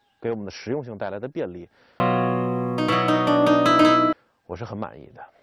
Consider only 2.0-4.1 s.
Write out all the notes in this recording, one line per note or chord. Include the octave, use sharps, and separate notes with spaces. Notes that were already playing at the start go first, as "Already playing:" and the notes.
Already playing: B2 F#3 F4
D#4
B2 F#3 E4
D#4
D4
D#4
E4
D#4
E4